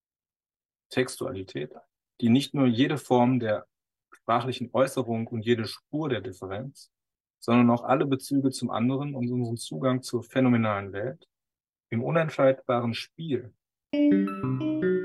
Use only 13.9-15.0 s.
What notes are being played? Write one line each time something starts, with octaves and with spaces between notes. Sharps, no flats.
D4
G3
E6
C3
D#4
F#3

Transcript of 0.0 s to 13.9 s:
Textualität, die nicht nur jede Form der sprachlichen Äußerung und jede Spur der Differenz, sondern auch alle Bezüge zum anderen und unseren Zugang zur phänomenalen Welt im unentscheidbaren Spiel